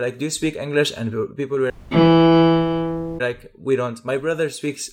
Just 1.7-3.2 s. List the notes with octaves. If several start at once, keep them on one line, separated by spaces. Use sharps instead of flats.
E3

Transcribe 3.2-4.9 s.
like, "We don't." My brother speaks